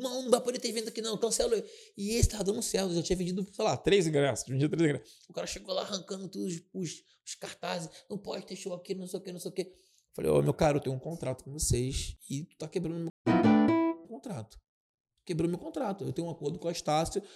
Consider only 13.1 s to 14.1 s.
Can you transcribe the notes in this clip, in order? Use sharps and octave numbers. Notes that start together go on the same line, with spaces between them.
F3 F#3 B3 D#4 E4 F#4
A3 D4 B4 G5
E4